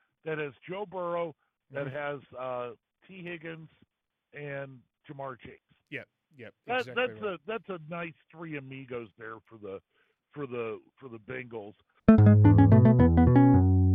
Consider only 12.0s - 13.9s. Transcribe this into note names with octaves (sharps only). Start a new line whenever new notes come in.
A3
G#2
G#3
E2 D4
C#4
B2 A3
A3
E2 B3
B3
B2
C#4
F#2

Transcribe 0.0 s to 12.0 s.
that has Joe Burrow, that Mhm. has uh, Tee Higgins, and Ja'Marr Chase. Yep, yep, That, exactly that's right. a that's a nice three amigos there for the for the for the Bengals.